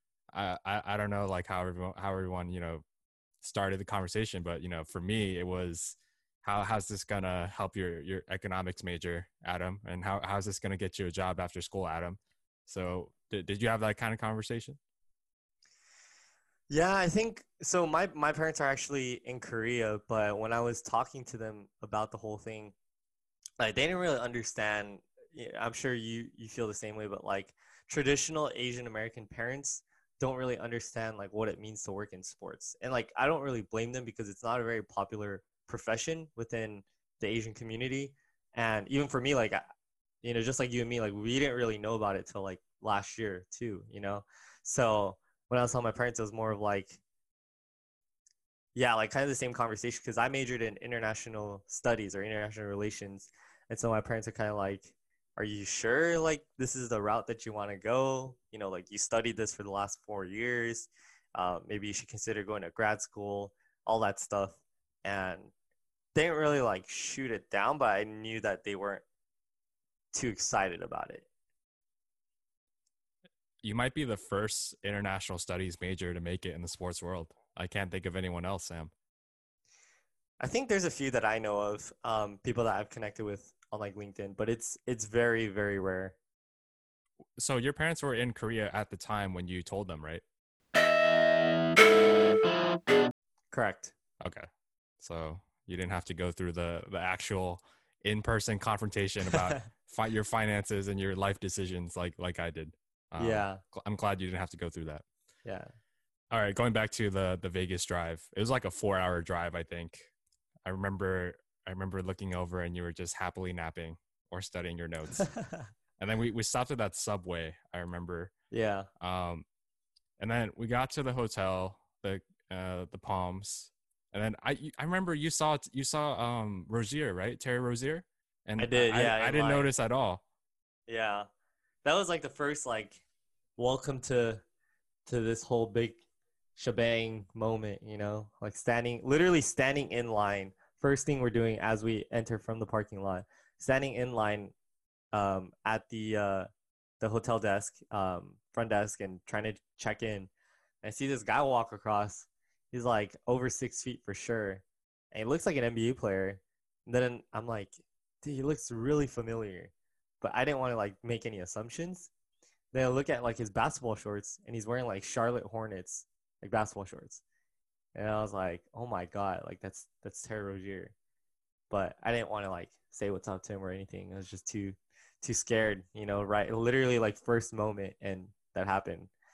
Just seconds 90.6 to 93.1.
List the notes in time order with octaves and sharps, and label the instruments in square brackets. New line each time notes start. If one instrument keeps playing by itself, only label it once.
[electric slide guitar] E2 E5 [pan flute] D#5
[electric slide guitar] G#2 E4 [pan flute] A4
[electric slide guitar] F3 E4
[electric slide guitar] B2 D4 [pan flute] G#4